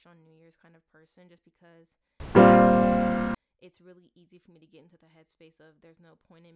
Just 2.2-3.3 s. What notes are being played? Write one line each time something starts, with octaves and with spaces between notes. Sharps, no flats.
A#2 G3 C4 F4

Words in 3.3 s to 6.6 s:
it's really easy for me to get into the headspace of there's no point in